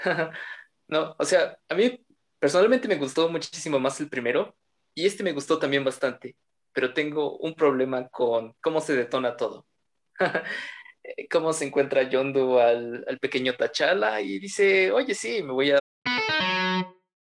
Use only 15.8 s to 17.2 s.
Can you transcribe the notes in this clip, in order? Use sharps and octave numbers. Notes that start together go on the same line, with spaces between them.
B3
A4
D#4
F#3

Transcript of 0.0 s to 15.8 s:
no, o sea, a mí personalmente me gustó muchísimo más el primero y este me gustó también bastante, pero tengo un problema con cómo se detona todo. cómo se encuentra Yondu al, al pequeño Tachala y dice, oye, sí, me voy a